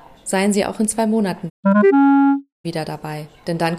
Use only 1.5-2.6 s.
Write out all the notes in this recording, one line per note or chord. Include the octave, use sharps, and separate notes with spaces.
G3
G#3
G4
C#4